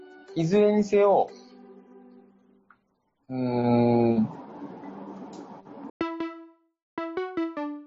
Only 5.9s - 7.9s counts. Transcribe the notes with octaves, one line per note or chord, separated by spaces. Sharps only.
E4
E4
E4
F#4
E4
D4